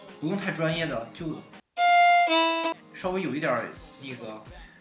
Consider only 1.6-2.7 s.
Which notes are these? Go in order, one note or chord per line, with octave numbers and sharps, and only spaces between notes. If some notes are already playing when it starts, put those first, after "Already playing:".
F5
E4